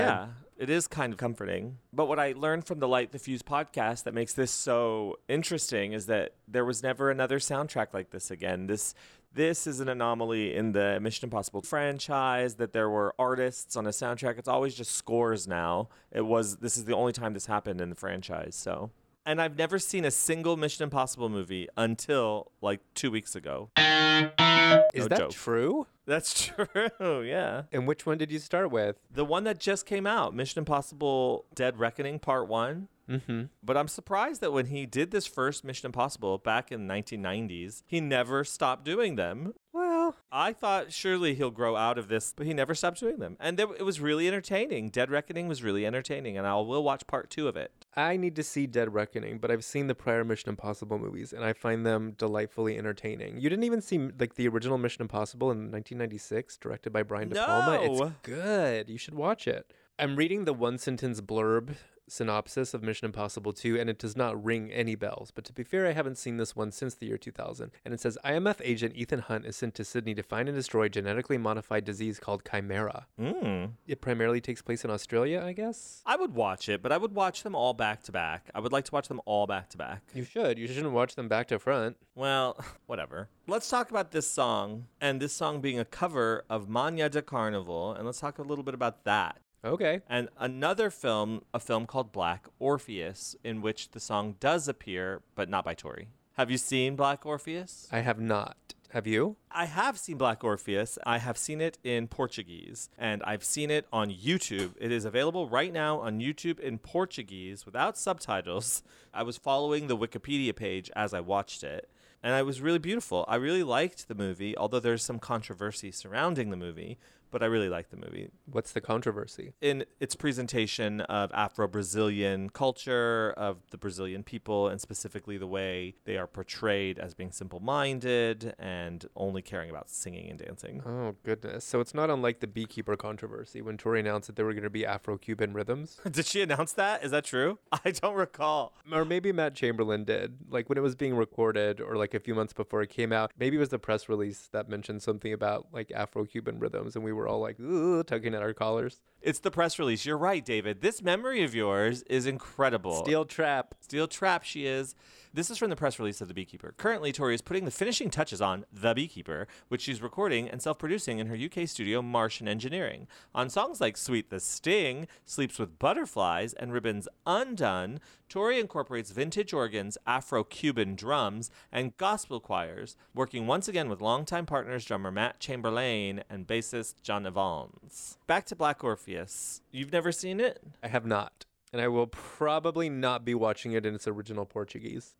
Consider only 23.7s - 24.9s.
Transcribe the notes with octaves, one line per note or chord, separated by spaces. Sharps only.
D#3
E3 A#5
A#5 C#7 D7
D#5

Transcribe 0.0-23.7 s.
Yeah, it is kind of comforting. But what I learned from the Light the Fuse podcast that makes this so interesting is that there was never another soundtrack like this again. This this is an anomaly in the Mission Impossible franchise that there were artists on a soundtrack. It's always just scores now. It was this is the only time this happened in the franchise. So and I've never seen a single Mission Impossible movie until like two weeks ago.